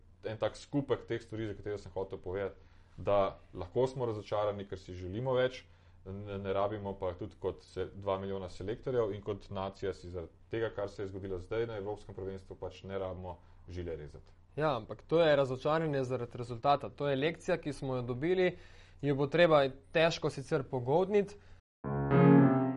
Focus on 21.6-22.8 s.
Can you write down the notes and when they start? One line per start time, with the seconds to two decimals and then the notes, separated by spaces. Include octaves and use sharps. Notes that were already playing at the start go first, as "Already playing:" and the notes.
21.84 C#2
22.11 C#3 F3 A#3 C#4
22.38 C3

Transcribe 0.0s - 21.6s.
en tak skupek teh stvari, za katere sem hotel povedati, da lahko smo razočarani, ker si želimo več, ne, ne rabimo pa tudi kot se, dva milijona selektorjev in kot nacija si zaradi tega, kar se je zgodilo zdaj na Evropskem prvenstvu, pač ne rabimo žile rezati. Ja, ampak to je razočaranje zaradi rezultata. To je lekcija, ki smo jo dobili, jo bo treba težko sicer pogodniti,